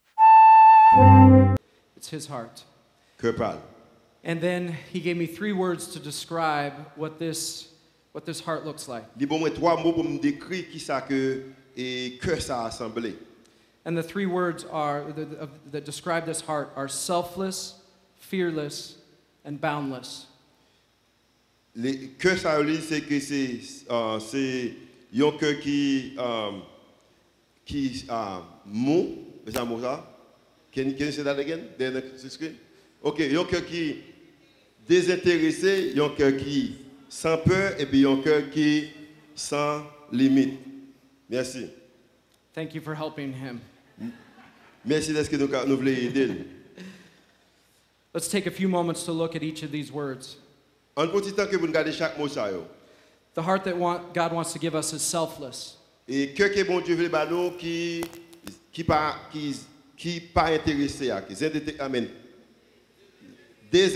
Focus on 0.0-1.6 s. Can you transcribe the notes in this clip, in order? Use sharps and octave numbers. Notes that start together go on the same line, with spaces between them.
A5
G2 C4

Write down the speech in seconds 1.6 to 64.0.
It's his heart. Cœur parle. And then he gave me three words to describe what this, what this heart looks like. Bon moi trois mots pour me décrire qui ça que et que ça a semblé. And the three words are, that describe this heart are selfless, fearless, and boundless. Les que ça veut dire c'est que c'est euh, un cœur qui euh, qui euh, mou, c'est ça mot ça? Can you, can you say that again? Then the screen? OK, un cœur qui désintéressé, un cœur qui sans peur et puis un cœur qui sans limite. Merci. Thank you for helping him. Merci d'être que nous voulons aider? Let's take a few moments to look at each of these words. En petit temps que vous regardez chaque mot ça yo. The heart that want, God wants to give us is selfless. Et que que bon Dieu veut ba nous qui qui pas qui qui pas intéressé à qui zindé- amen.